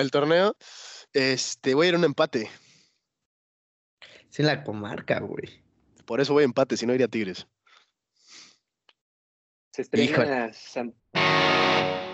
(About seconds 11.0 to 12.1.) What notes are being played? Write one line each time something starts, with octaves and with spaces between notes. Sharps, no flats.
F#2 A2 D#3